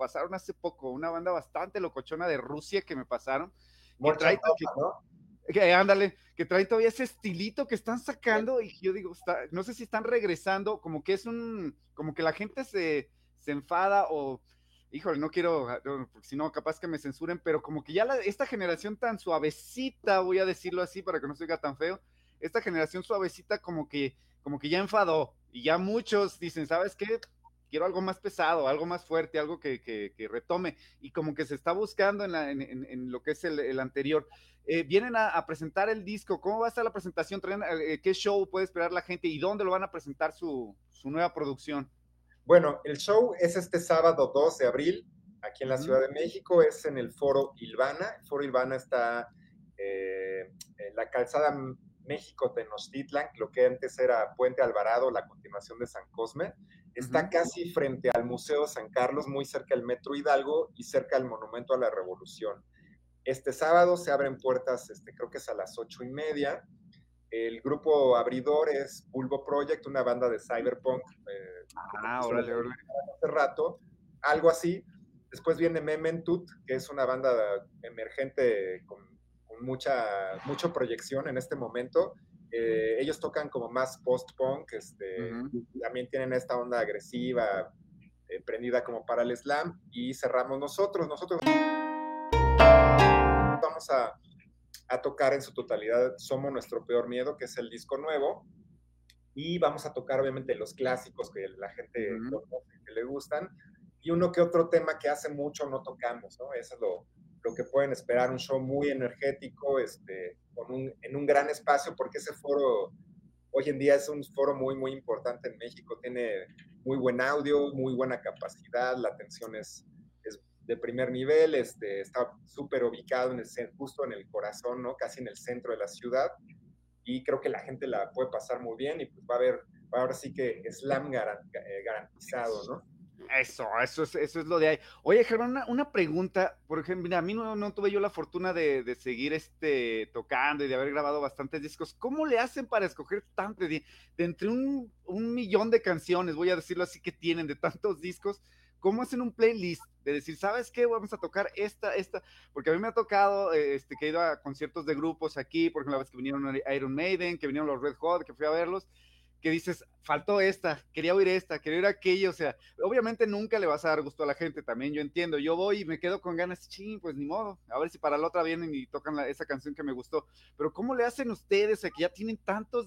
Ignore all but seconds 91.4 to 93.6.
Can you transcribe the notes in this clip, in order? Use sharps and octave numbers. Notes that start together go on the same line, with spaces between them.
C4 D#4
C2 A#4
D3 A#3 C4 E5
G4 G#5 A#5